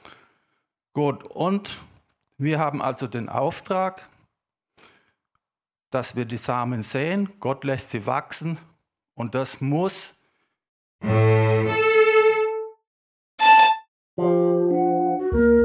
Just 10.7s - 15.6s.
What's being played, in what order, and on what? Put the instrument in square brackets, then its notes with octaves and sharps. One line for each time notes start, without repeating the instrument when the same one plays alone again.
[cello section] A2
A4
[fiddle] A5
[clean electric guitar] F3 [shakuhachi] G4
[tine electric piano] D4 [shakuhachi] F#5
[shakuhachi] F#4
[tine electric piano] D2 A#3 [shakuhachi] A#4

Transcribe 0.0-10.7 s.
Gut, und wir haben also den Auftrag, dass wir die Samen säen, Gott lässt sie wachsen und das muss